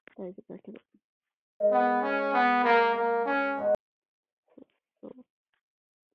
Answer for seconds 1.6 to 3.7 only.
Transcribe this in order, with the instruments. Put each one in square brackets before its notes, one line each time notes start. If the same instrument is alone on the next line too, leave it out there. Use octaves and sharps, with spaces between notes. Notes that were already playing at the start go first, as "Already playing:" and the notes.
Already playing: [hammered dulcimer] G#3 D#4 A#4
[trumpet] B3
C#4
B3
A#3
A#3
C#4
[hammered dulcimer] B2 G#3 D#4 F#4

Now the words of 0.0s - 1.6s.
大丈夫だけど。